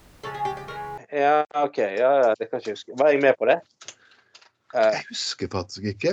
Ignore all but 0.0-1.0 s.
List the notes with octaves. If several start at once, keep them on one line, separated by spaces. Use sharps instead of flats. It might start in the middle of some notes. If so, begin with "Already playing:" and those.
C#3 F3 G#3 A4
G#4
G4
G4
C#3 E3 G#3 A#4